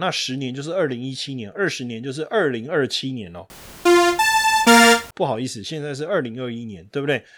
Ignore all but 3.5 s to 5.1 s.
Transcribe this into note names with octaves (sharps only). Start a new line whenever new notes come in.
F4
A5
A#3 A#4 F5 F6 A6